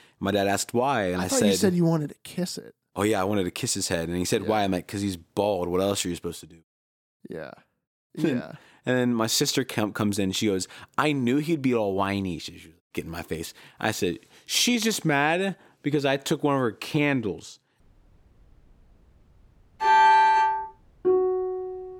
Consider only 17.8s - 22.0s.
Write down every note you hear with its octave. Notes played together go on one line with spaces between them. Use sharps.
G4 A5
F#4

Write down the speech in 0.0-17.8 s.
My dad asked why, and I, I said, you said you wanted to kiss it. "Oh yeah, I wanted to kiss his head," and he said, "Why?" I'm like, "Cause he's bald. What else are you supposed to do?" Yeah. Yeah. And then my sister com- comes in. She goes, I knew he'd be all whiny. She was getting in my face. I said, She's just mad because I took one of her candles